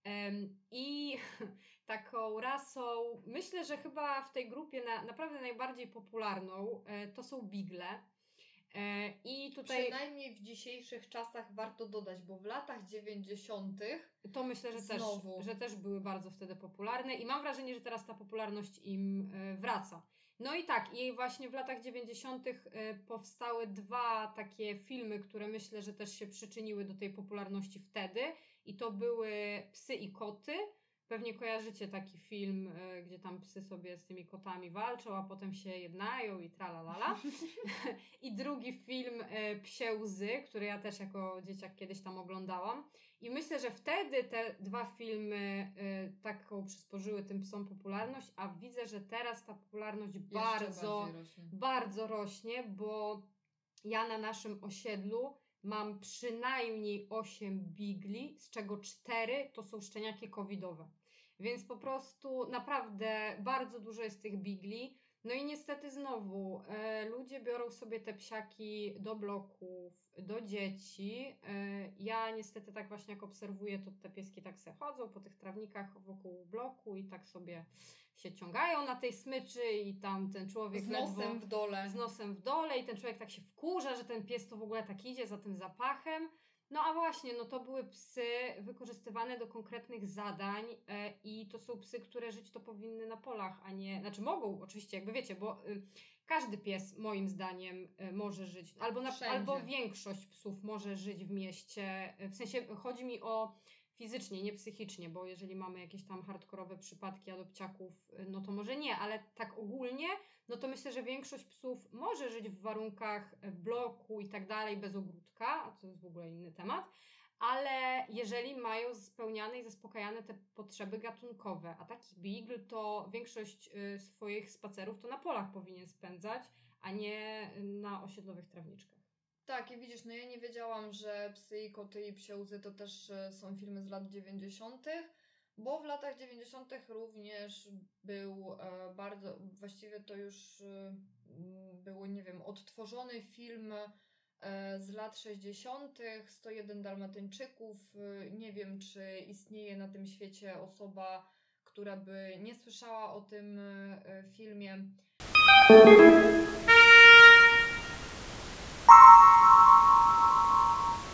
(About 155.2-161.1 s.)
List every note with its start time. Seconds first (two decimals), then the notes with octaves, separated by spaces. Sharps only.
155.35 D#6
155.48 G5
155.70 A3
155.87 G#4
155.99 E4
156.68 A#4
158.89 A#5 C6 C#6 E6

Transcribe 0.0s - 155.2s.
I taką rasą, myślę, że chyba w tej grupie na, naprawdę najbardziej popularną e, to są bigle. E, I tutaj. Przynajmniej w dzisiejszych czasach warto dodać, bo w latach 90. To myślę, że też, że też były bardzo wtedy popularne i mam wrażenie, że teraz ta popularność im e, wraca. No i tak, i właśnie w latach 90. powstały dwa takie filmy, które myślę, że też się przyczyniły do tej popularności wtedy. I to były psy i koty. Pewnie kojarzycie taki film, y, gdzie tam psy sobie z tymi kotami walczą, a potem się jednają i tralalala. I drugi film y, Psie łzy, który ja też jako dzieciak kiedyś tam oglądałam. I myślę, że wtedy te dwa filmy y, taką przysporzyły tym psom popularność, a widzę, że teraz ta popularność bardzo, rośnie. bardzo rośnie, bo ja na naszym osiedlu mam przynajmniej 8 bigli, z czego 4 to są szczeniaki covidowe. Więc po prostu naprawdę bardzo dużo jest tych bigli. No i niestety znowu e, ludzie biorą sobie te psiaki do bloków, do dzieci. E, ja niestety tak właśnie jak obserwuję, to te pieski tak se chodzą po tych trawnikach wokół bloku i tak sobie się ciągają na tej smyczy i tam ten człowiek z nosem ledwo, w dole. Z nosem w dole i ten człowiek tak się wkurza, że ten pies to w ogóle tak idzie za tym zapachem. No a właśnie, no to były psy wykorzystywane do konkretnych zadań e, i to są psy, które żyć to powinny na polach, a nie, znaczy mogą oczywiście, jakby wiecie, bo y, każdy pies moim zdaniem y, może żyć, albo, na, albo większość psów może żyć w mieście, w sensie chodzi mi o fizycznie, nie psychicznie, bo jeżeli mamy jakieś tam hardkorowe przypadki adopciaków, y, no to może nie, ale tak ogólnie, no to myślę, że większość psów może żyć w warunkach w bloku i tak dalej, bez ogródka, a to jest w ogóle inny temat, ale jeżeli mają spełniane i zaspokajane te potrzeby gatunkowe, a taki beagle to większość y, swoich spacerów to na polach powinien spędzać, a nie na osiedlowych trawniczkach. Tak, i widzisz, no ja nie wiedziałam, że Psy i Koty i Psie Łzy to też e, są filmy z lat 90., bo w latach 90. również był e, bardzo, właściwie to już e, był, nie wiem, odtworzony film z lat 60., 101 Dalmatyńczyków. Nie wiem, czy istnieje na tym świecie osoba, która by nie słyszała o tym filmie.